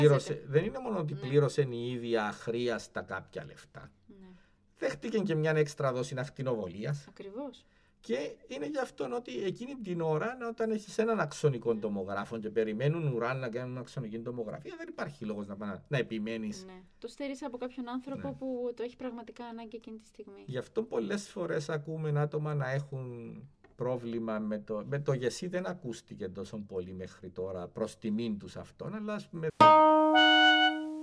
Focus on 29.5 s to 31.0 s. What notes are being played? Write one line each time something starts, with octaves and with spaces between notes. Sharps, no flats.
D#4
F#5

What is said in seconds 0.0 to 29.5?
πλήρωσε, δεν είναι μόνο ότι Ναι. πλήρωσε η ίδια αχρίαστα κάποια λεφτά. Ναι. Δέχτηκε και μια έξτρα δόση ακτινοβολία. Ακριβώς. Και είναι γι' αυτό ότι εκείνη την ώρα, όταν έχεις έναν αξονικό τομογράφο και περιμένουν ουρά να κάνουν αξονική τομογραφία, δεν υπάρχει λόγος να, πάνε- να επιμένεις. Ναι. Το στερείς από κάποιον άνθρωπο Ναι. που το έχει πραγματικά ανάγκη εκείνη τη στιγμή. Γι' αυτό πολλές φορές ακούμε άτομα να έχουν πρόβλημα με το. Με το γεσί δεν ακούστηκε τόσο πολύ μέχρι τώρα προς τιμήν τους αυτών, αλλά με